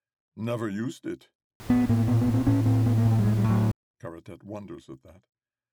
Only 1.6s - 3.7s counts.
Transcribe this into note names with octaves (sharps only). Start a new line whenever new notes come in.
A2 B3
A2 A#3
A#2 B3
B3
A#2
C4
A2 C#4
A2 C4
A2 B3
A#3
A2
A3
G3
A2 G#3
G3
A2
F#3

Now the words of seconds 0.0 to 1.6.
never used it.